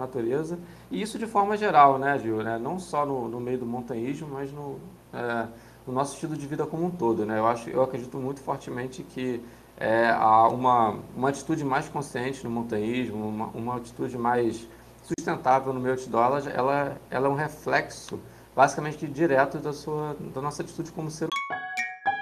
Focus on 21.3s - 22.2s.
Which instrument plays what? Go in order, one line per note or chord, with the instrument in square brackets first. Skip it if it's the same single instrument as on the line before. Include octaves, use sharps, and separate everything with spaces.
[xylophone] C#6 C#7
[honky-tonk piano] F#5 G#6
[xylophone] A#6 C#7 D7
[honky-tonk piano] G5 G#6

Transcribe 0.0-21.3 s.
natureza, e isso de forma geral, né, Gil? Né? Não só no, no meio do montanhismo, mas no, é, no nosso estilo de vida como um todo. Né? Eu, acho, eu acredito muito fortemente que é, há uma, uma atitude mais consciente no montanhismo, uma, uma atitude mais sustentável no meio outdoor, ela, ela, é um reflexo basicamente direto da, sua, da nossa atitude como ser